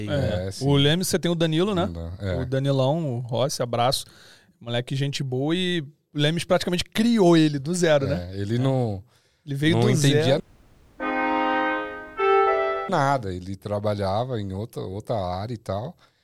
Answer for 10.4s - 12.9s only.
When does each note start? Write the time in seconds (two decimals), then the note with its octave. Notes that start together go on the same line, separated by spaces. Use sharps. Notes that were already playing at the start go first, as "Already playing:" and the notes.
11.00 F3 G#3 C4 D#4
12.17 G4 A4
12.46 D4 G4 B4 E5